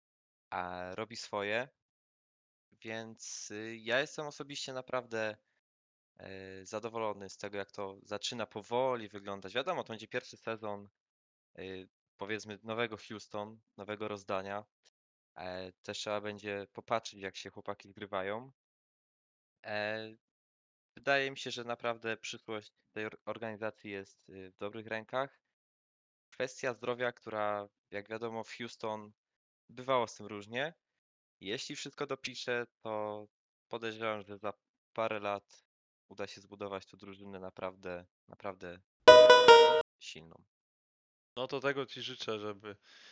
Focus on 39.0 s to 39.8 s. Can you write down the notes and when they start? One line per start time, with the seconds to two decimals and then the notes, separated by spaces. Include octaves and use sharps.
39.08 B4 D#5
39.29 B4
39.48 A#4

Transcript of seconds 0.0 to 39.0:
a robi swoje. Więc y, ja jestem osobiście naprawdę e, zadowolony z tego, jak to zaczyna powoli wyglądać. Wiadomo, to będzie pierwszy sezon, y, powiedzmy, nowego Houston, nowego rozdania. E, Też trzeba będzie popatrzeć, jak się chłopaki zgrywają. E, Wydaje mi się, że naprawdę przyszłość tej or- organizacji jest y, w dobrych rękach. Kwestia zdrowia, która, jak wiadomo, w Houston bywało z tym różnie. Jeśli wszystko dopisze, to podejrzewam, że za parę lat uda się zbudować tu drużynę naprawdę, naprawdę